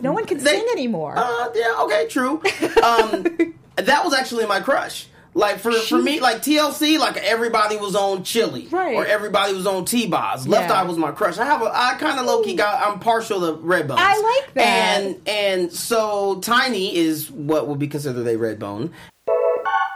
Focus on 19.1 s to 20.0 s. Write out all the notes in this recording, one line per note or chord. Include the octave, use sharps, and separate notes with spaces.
A4 B4 C#5 E5
G5 A5 C#6 F#6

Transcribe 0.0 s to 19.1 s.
No one can They- sing anymore. Uh, yeah, okay, true. Um, that was actually my crush. Like for for me, like TLC, like everybody was on Chili, Right. Or everybody was on T-Boz. Left Yeah. Eye was my crush. I have a, I kind of low key got. I'm partial to Redbone. I like that. And and so Tiny is what would be considered a Redbone,